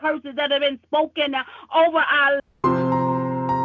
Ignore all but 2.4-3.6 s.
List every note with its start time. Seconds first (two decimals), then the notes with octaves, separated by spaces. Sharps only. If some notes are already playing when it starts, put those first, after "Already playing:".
2.64 C3 F3 C4 C6
2.92 A#5
3.49 A#5